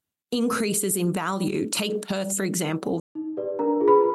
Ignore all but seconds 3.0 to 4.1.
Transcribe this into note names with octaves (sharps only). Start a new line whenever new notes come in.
D#4
G4 B4 D5
D4 A#4 A#5
F4 G#4
B4 B5